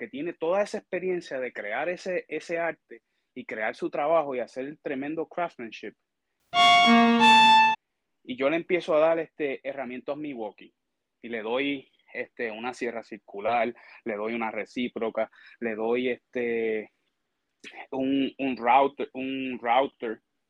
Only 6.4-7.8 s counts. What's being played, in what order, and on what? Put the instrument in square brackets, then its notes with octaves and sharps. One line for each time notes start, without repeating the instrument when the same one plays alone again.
[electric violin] F5 C#6
A#3
A5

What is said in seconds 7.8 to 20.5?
y yo le empiezo a dar este, herramientas Milwaukee y le doy este, una sierra circular, le doy una recíproca, le doy este, un, router. Un router.